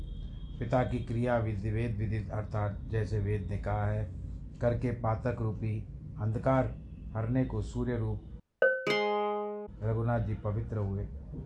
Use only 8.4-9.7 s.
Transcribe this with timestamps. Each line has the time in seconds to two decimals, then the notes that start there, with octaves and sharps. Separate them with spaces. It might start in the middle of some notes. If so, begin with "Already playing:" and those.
8.62 C5
8.87 G#3 C6